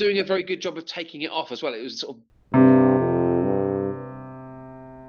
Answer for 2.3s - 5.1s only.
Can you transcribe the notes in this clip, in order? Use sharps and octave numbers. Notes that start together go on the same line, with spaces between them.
G2 C3
F2
G2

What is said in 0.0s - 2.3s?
believe. doing a very good job of taking it off as well. It was sort of